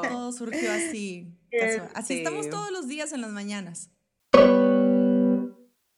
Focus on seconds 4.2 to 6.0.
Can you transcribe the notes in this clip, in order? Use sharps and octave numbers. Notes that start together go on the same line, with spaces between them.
G3 B3 B4 C#5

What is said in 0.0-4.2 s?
Todo surgió así. Eh. Así sí. estamos todos los días en las mañanas.